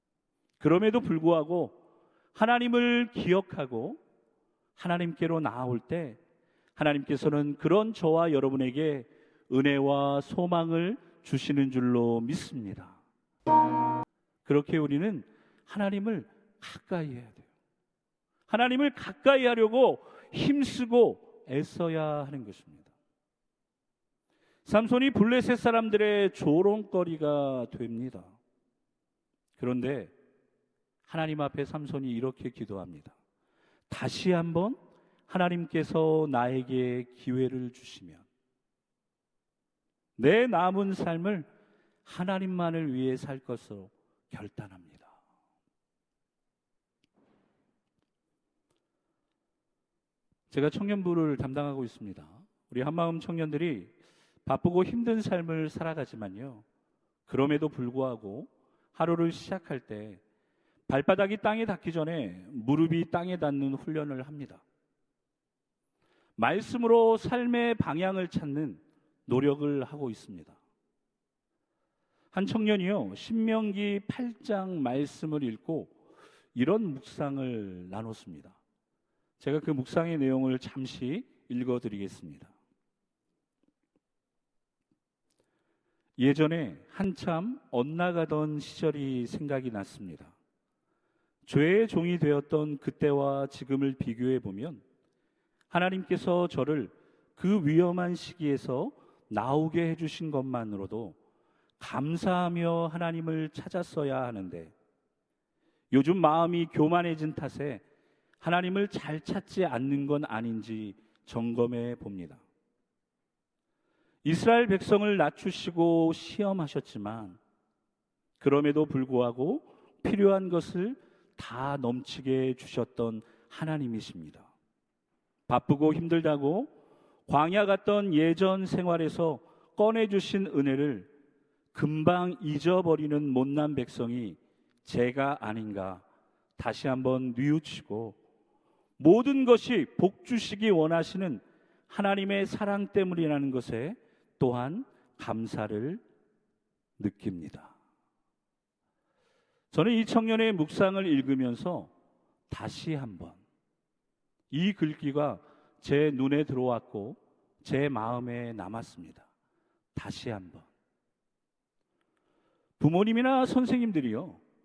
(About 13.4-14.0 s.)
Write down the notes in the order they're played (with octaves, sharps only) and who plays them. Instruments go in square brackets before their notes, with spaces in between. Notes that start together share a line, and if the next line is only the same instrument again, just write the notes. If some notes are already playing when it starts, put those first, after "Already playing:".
[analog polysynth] B2 [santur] A#3 D#4 A#4 D#5